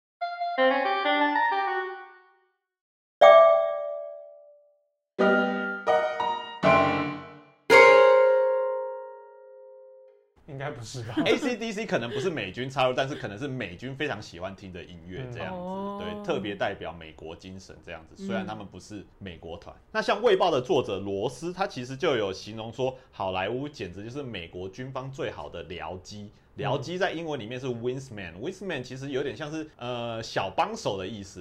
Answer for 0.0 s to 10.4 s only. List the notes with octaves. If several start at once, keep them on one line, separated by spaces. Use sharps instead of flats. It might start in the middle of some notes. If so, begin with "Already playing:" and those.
F5
F5
C4
C#4
G4
D4
A5
A#5
G4
F#4
D5 E5 G5 D6
G3 B3 G4 D#5 F6
A#4 D#5 F#5
A#5
F#1 D3 E5 G5 C6 D7
G#4 A#4 C5 C#5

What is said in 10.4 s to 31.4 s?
应该不是吧？AC/DC 可能不是美军插入，但是可能是美军非常喜欢听的音乐嗯这样子，哦。对，特别代表美国精神这样子。嗯虽然他们不是美国团，那像《卫报》的作者罗斯，他其实就有形容说，好莱坞简直就是美国军方最好的僚机。僚机在英文里面是 wingsman，wingsman 其实有点像是呃小帮手的意思。